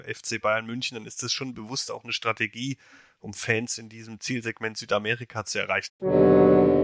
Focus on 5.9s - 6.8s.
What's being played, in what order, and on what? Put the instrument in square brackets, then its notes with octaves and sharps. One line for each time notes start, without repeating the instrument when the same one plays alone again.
[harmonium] D#2 B2 D3 [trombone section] F#3